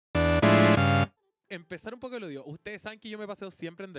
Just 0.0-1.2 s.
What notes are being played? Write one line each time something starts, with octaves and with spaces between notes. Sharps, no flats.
E2 D4
A2 F3 G#3 D4 E4
G2 C#3 F5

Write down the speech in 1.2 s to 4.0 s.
empezar un poco el odio. Ustedes saben que yo me paseo siempre en.